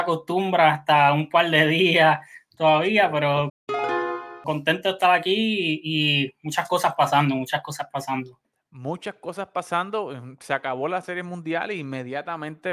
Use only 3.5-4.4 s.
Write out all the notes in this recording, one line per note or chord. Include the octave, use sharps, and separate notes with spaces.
F4 G#4 B4 F5 G#5